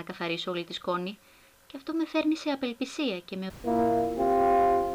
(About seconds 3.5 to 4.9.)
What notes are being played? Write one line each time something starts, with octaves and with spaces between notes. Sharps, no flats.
A#2 A#3 E4
C4 F4 G4